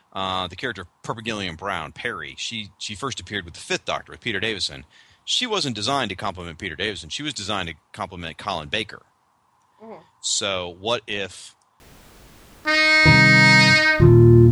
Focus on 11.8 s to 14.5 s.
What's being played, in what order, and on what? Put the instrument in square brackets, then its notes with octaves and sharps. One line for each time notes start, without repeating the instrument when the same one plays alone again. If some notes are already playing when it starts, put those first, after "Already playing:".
[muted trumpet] D#4
[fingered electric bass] G2 C3 D#3 [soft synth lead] A#5
[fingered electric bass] D#1 D#2 A#2 [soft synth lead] F4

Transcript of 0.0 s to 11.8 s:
uh, the character Purple Brown, Peri, she she first appeared with the Fifth Doctor with Peter Davison. She wasn't designed to compliment Peter Davison. She was designed to compliment Colin Baker. Mhm. So what if,